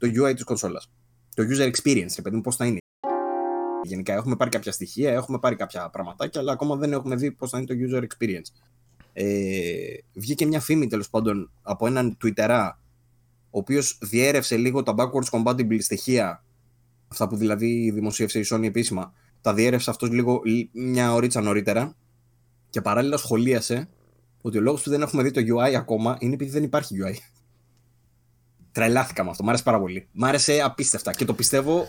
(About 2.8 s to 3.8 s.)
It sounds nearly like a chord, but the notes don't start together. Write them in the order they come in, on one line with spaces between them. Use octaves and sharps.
C#4 G4 F4 D#4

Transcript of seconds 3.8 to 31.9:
Γενικά έχουμε πάρει κάποια στοιχεία, έχουμε πάρει κάποια πραγματάκια, αλλά ακόμα δεν έχουμε δει πώς θα είναι το user experience. Ε, βγήκε μια φήμη τέλος πάντων από έναν Twitterά, ο οποίος διέρευσε λίγο τα backwards compatible στοιχεία, αυτά που δηλαδή δημοσίευσε η Sony επίσημα, τα διέρευσε αυτός λίγο μια ωρίτσα νωρίτερα και παράλληλα σχολίασε ότι ο λόγος που δεν έχουμε δει το UI ακόμα είναι επειδή δεν υπάρχει UI. Τρελάθηκα με αυτό. Μ' άρεσε πάρα πολύ. Μ' άρεσε απίστευτα και το πιστεύω.